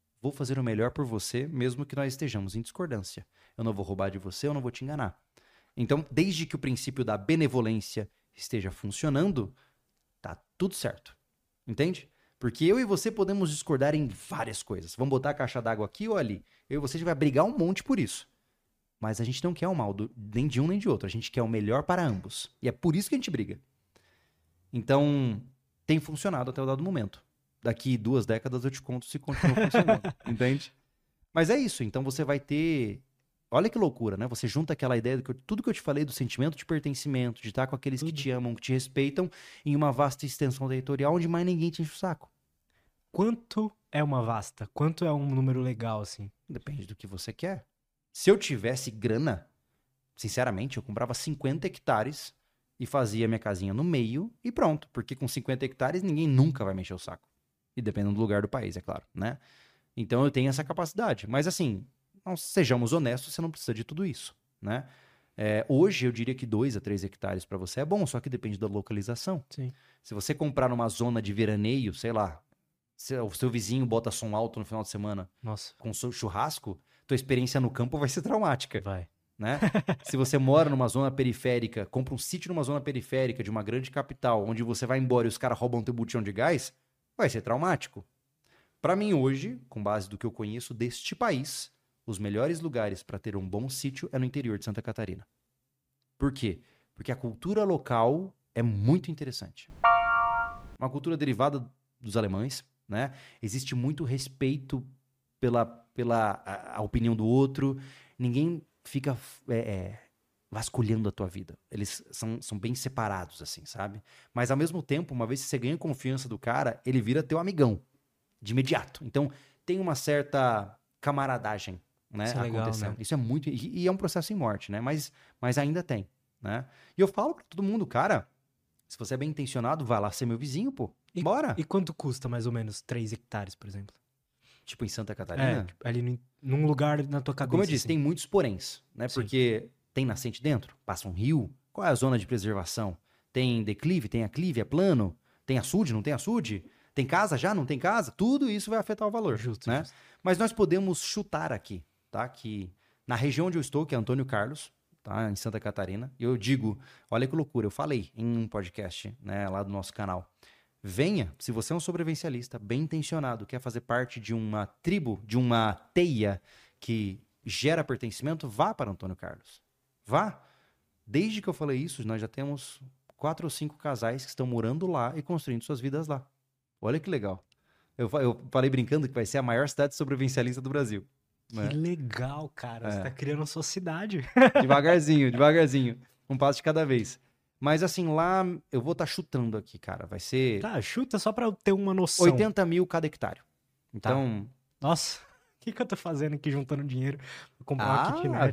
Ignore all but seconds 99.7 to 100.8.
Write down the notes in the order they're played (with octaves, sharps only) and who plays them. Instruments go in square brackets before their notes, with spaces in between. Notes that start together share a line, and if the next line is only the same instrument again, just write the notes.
[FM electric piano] F5 A#5 C#6 D6 F6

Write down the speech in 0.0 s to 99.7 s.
vou fazer o melhor por você, mesmo que nós estejamos em discordância. Eu não vou roubar de você, eu não vou te enganar. Então, desde que o princípio da benevolência esteja funcionando, tá tudo certo. Entende? Porque eu e você podemos discordar em várias coisas. Vamos botar a caixa d'água aqui ou ali. Eu e você a gente vai brigar um monte por isso. Mas a gente não quer o mal do- nem de um nem de outro. A gente quer o melhor para ambos. E é por isso que a gente briga. Então, tem funcionado até o dado momento. Daqui duas décadas eu te conto se continua funcionando. entende? Mas é isso. Então você vai ter. Olha que loucura, né? Você junta aquela ideia de que tudo que eu te falei do sentimento de pertencimento, de estar com aqueles que Tudo. te amam, que te respeitam, em uma vasta extensão territorial onde mais ninguém te enche o saco. Quanto é uma vasta? Quanto é um número legal, assim? Depende do que você quer. Se eu tivesse grana, sinceramente, eu comprava 50 hectares e fazia minha casinha no meio e pronto. Porque com 50 hectares ninguém nunca vai mexer o saco. E dependendo do lugar do país, é claro, né? Então eu tenho essa capacidade. Mas assim, não, sejamos honestos, você não precisa de tudo isso, né? É, hoje eu diria que 2 a 3 hectares para você é bom, só que depende da localização. Sim. Se você comprar numa zona de veraneio, sei lá, se o seu vizinho bota som alto no final de semana Nossa, com seu churrasco, tua experiência no campo vai ser traumática, vai. né? Se você mora numa zona periférica, compra um sítio numa zona periférica de uma grande capital, onde você vai embora e os caras roubam teu botijão de gás, vai ser traumático. Pra mim hoje, com base do que eu conheço deste país, os melhores lugares para ter um bom sítio é no interior de Santa Catarina. Por quê? Porque a cultura local é muito interessante.